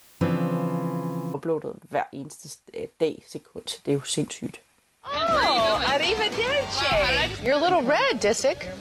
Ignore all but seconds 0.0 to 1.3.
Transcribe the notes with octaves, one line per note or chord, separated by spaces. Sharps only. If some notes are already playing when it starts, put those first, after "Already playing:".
C#3 E3 F3 C4 D4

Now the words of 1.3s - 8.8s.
uploadet hver eneste øh, dag, sekund, det er jo sindssygt. Oh, arrivederci. You're a little red, Disick.